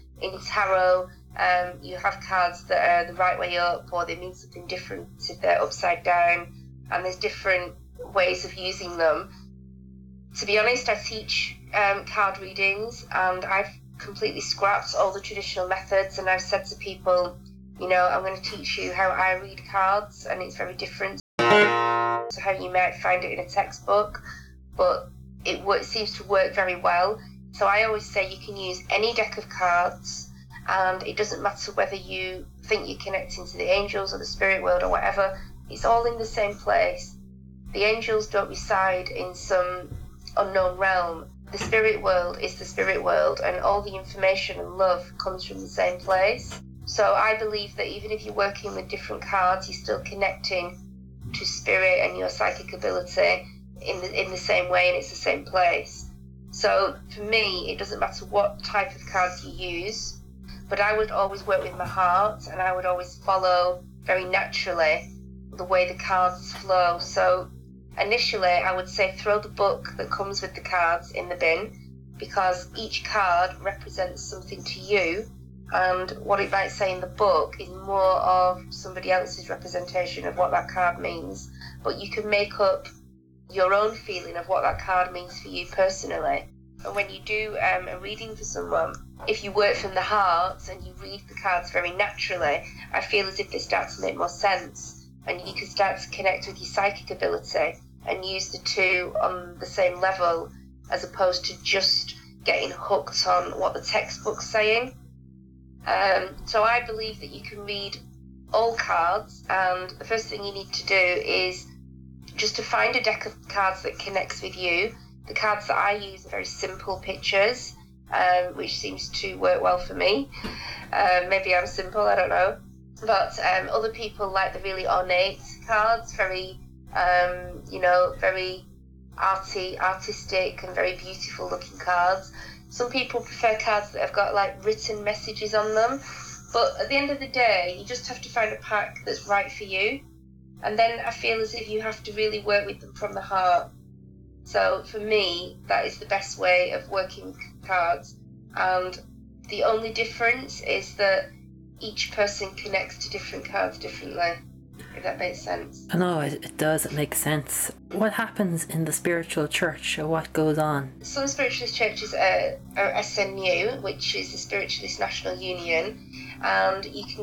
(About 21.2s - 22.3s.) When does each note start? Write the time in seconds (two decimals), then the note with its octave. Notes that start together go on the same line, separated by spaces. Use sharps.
21.39 A#2
21.50 G#3
21.62 A#2